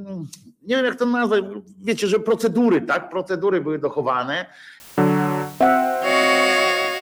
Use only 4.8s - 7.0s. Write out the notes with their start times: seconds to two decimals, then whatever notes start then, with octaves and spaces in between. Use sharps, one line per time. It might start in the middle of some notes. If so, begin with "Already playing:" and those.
4.98 D3 F#3
5.61 C4 E5 F#5
6.04 F#4 C#5 D#5 F5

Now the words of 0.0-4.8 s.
nie wiem jak to nazwać, wiecie, że procedury, tak, procedury były dochowane